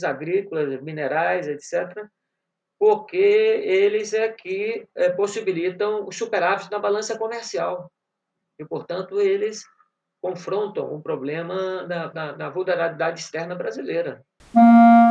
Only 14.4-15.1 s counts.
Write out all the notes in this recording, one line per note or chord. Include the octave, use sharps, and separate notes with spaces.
A#3